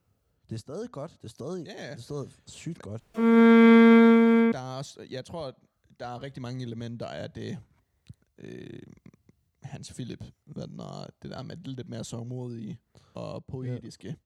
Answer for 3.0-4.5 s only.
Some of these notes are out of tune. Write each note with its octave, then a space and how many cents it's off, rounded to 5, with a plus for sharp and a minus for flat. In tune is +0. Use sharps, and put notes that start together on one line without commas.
A#3 -30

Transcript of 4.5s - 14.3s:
der er også, jeg tror, at der er rigtig mange elementer af det... Øh, Hans Philip, hvad når, det der med lidt mere sørgmodige og poetiske.